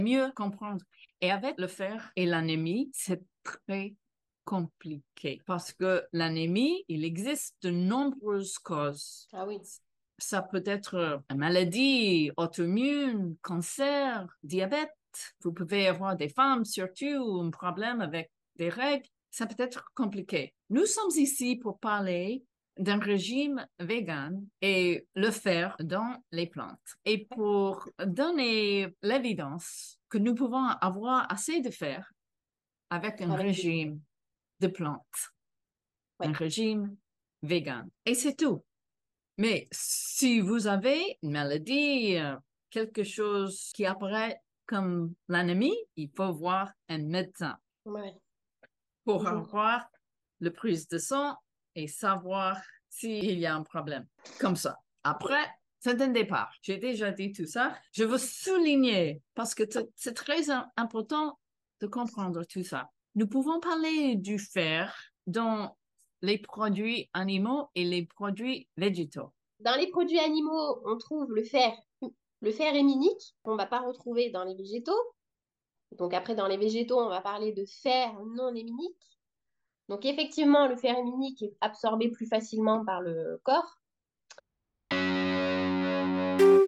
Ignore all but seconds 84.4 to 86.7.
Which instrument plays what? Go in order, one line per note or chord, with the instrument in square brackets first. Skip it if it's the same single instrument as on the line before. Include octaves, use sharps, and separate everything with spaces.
[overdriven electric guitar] F#3 C#4
[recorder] G4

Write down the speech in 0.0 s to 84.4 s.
mieux comprendre. Et avec le fer et l'anémie, c'est très compliqué parce que l'anémie, il existe de nombreuses causes. Ah oui. Ça peut être une maladie auto-immune, cancer, diabète, Vous pouvez avoir des femmes surtout ou un problème avec des règles. Ça peut être compliqué. Nous sommes ici pour parler d'un régime vegan et le faire dans les plantes. Et pour donner l'évidence que nous pouvons avoir assez de fer avec un Avec- régime de plantes, Ouais. un régime vegan. Et c'est tout. Mais si vous avez une maladie, quelque chose qui apparaît comme l'ennemi, il faut voir un médecin Ouais. pour Toujours. avoir le prise de sang et savoir s'il y a un problème. Comme ça. Après, c'est un départ. J'ai déjà dit tout ça. Je veux souligner, parce que c'est- très im- important de comprendre tout ça. Nous pouvons parler du fer dans les produits animaux et les produits végétaux. Dans les produits animaux, on trouve le fer, le fer héminique qu'on va pas retrouver dans les végétaux. Donc après, dans les végétaux, on va parler de fer non héminique. Donc effectivement, le fer héminique est absorbé plus facilement par le corps.